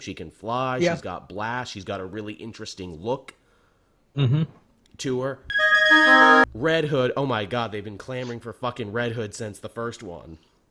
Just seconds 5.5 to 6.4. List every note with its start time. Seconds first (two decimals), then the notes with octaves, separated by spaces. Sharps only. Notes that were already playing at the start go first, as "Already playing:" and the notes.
Already playing: G#6
5.59 D#5
5.75 D#5 G#6
5.85 G#6
5.90 D#4
5.96 G#6
6.06 C4
6.21 A#4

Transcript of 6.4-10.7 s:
Red Hood. Oh my god, they've been clamoring for fucking Red Hood since the first one.